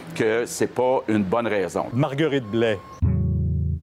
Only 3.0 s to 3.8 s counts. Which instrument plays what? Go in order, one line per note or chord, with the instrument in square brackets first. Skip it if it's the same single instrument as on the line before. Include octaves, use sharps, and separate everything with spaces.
[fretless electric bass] E2 A2 C#3 F#3